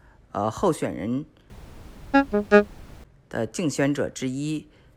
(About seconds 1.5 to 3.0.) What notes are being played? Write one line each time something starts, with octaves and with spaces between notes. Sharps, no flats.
C#4
G#3
G#3